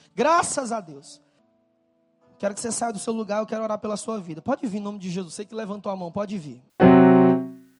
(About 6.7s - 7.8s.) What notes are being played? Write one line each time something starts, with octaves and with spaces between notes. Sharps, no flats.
C3 F#3 C4 F#4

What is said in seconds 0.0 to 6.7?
Graças a Deus. Quero que você saia do seu lugar, eu quero orar pela sua vida. Pode vir em nome de Jesus. Você que levantou a mão, pode vir.